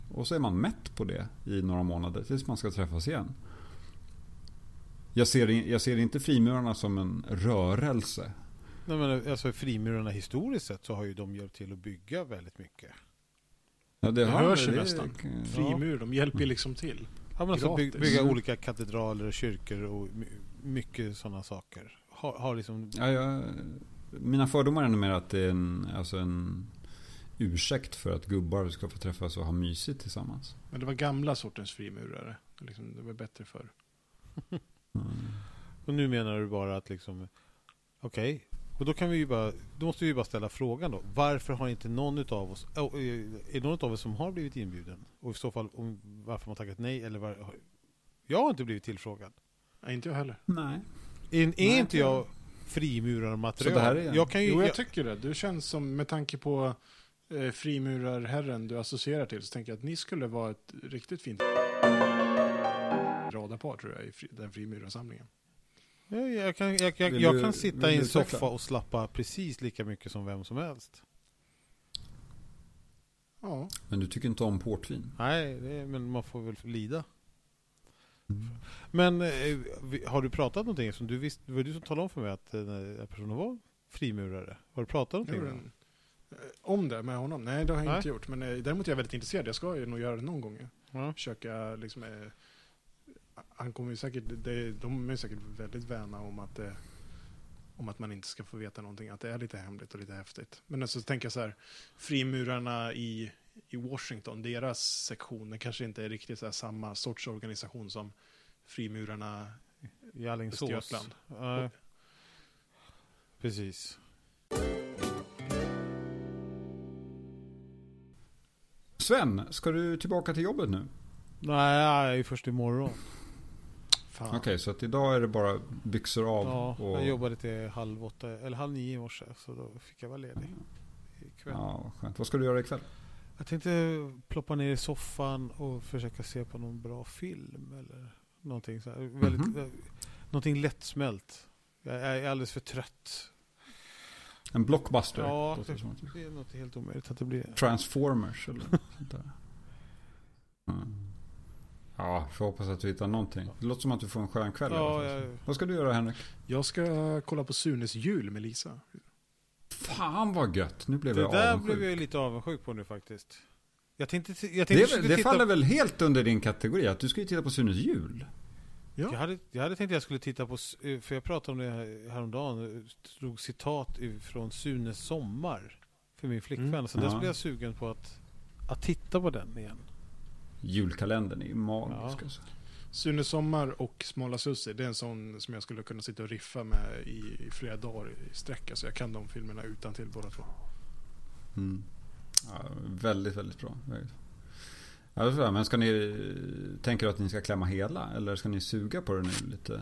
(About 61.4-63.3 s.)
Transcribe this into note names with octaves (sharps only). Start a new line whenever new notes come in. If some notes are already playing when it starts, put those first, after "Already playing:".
Already playing: F#3 B3 B4 C5 D5
D#5
A#2 F#3 A#3 D5
C5
C#5
D#5
G5
D#3 G3 B3 G#5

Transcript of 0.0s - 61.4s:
Och så är man mätt på det i några månader tills man ska träffas igen. Jag ser, jag ser inte frimurarna som en rörelse. Nej, men alltså frimurarna historiskt sett så har ju de hjälpt till att bygga väldigt mycket. Ja, det, det hörs ju nästan. Frimur, de hjälper ju liksom till. Ja, men alltså bygga, bygga olika katedraler och kyrkor och mycket sådana saker. Har, har liksom... ja, jag, mina fördomar är mer att det är en, alltså en ursäkt för att gubbar ska få träffas och ha mysigt tillsammans. Men det var gamla sortens frimurare. Liksom, det var bättre förr. mm. Och nu menar du bara att liksom, okej, okay, och då kan vi ju bara, då måste vi bara ställa frågan då. Varför har inte någon av oss, oh, är det någon av oss som har blivit inbjuden? Och i så fall, om, varför man tackat nej? Eller var, jag har inte blivit tillfrågad. Nej, inte jag heller. Nej. Är, är nej, inte jag frimurarmaterial? Så det här är jag kan ju, jo, jag tycker det. Du känns som, med tanke på eh, frimurarherren du associerar till, så tänker jag att ni skulle vara ett riktigt fint